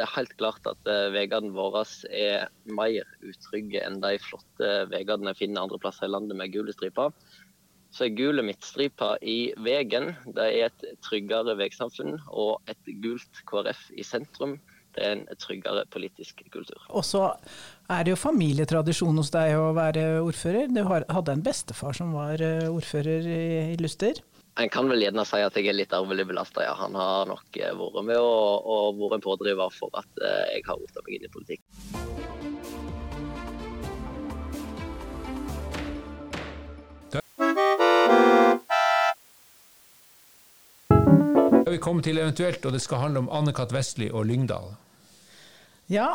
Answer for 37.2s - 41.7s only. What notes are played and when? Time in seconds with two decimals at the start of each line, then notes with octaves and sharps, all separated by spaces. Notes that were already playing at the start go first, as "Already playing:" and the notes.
37.40 C#4 E4 C#5 E5
37.56 G4 D#5 C#6
37.79 F4 A4 B4 D5 A#5
38.08 A#3 B3 F4 G4 C5
38.70 E5 F5 G5 A5 B5
40.90 C#2 F#2 A#2 E4 G#4 E6
41.07 D#3 E3 G3 C#4 D4
41.21 D4
41.35 C#4 F4 A4 B4 D5 E5
41.51 A#3 C#4 E4 F#4 B4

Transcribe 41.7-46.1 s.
er vi kommet til eventuelt, og det skal handle om Anne-Kat. Vestli og Lyngdal. Ja,